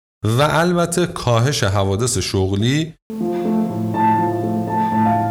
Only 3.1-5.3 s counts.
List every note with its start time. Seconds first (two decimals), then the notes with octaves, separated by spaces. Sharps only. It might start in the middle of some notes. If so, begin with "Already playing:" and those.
Already playing: A3
3.20 F3
3.45 A3
3.69 A2
3.94 A2 A5
4.18 F3
4.43 A3
4.67 A3 A5
4.92 A2 A5
5.05 F5